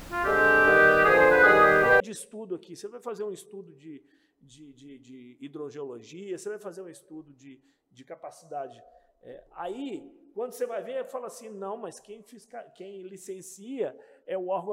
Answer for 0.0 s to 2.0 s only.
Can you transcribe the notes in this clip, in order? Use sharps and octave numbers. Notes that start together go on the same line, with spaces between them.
F4
D3 G#3 C4 G4
D#3 G3 B3
D3 F3 B3 G#4
C5
B4
D#3 G3 B3 G#4
G4
B2 B3 G4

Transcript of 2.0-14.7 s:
de estudo aqui? Você vai fazer um estudo de, de, de, de hidrogeologia, você vai fazer um estudo de, de capacidade. É, aí, quando você vai ver, fala assim, não, mas quem, fisca, quem licencia é o órgão